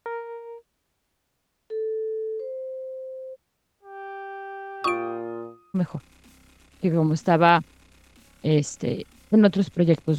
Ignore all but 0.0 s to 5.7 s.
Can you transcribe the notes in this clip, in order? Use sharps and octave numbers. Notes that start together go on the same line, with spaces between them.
A#4
A4
C5
G4
A#2 F4 C#6 D#6 D7